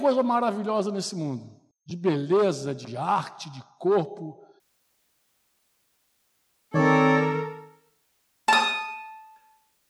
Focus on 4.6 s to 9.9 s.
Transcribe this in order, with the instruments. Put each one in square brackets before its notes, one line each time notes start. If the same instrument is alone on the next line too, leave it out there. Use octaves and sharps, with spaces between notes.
[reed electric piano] D#3 [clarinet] C4 [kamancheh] A4 A#4 [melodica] C#5 D5
[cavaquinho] A5 D#6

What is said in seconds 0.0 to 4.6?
coisa maravilhosa nesse mundo, de beleza, de arte, de corpo,